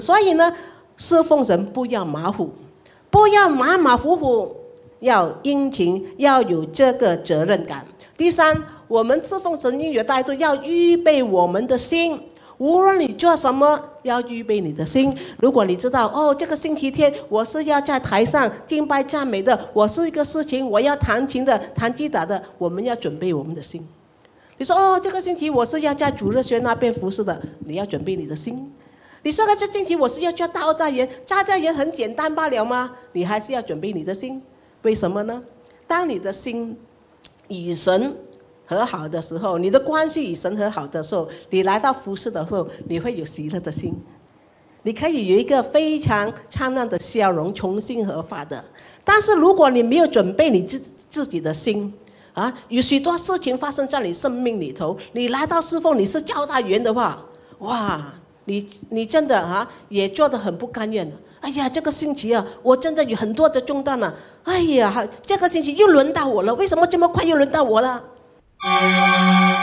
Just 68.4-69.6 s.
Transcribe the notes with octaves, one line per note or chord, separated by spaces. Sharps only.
F#3 G5 C#6 D6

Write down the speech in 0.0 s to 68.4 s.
所以呢，侍奉神不要马虎，不要马马虎虎，要殷勤，要有这个责任感。第三，我们侍奉神应有态度，要预备我们的心。无论你做什么，要预备你的心。如果你知道哦，这个星期天我是要在台上敬拜赞美的，我是一个事情，我要弹琴的、弹吉他的，我们要准备我们的心。你说哦，这个星期我是要在主日学那边服侍的，你要准备你的心。你说这星期我是要做大代言，大代言很简单罢了吗？你还是要准备你的心。为什么呢？当你的心与神。和好的时候，你的关系与神和好的时候，你来到服侍的时候，你会有喜乐的心，你可以有一个非常灿烂的笑容，重新合法的。但是如果你没有准备你自自己的心，啊，有许多事情发生在你生命里头，你来到侍奉，你是交代员的话，哇，你你真的啊，也做得很不甘愿哎呀，这个星期啊，我真的有很多的重担了。哎呀，这个星期又轮到我了，为什么这么快又轮到我了？